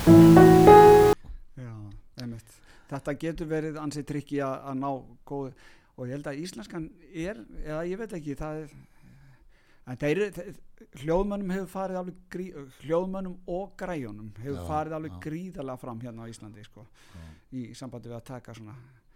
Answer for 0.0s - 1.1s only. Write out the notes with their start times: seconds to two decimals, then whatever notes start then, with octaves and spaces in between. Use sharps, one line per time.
0.07 A2 E3 E4
0.37 F#4
0.67 G#4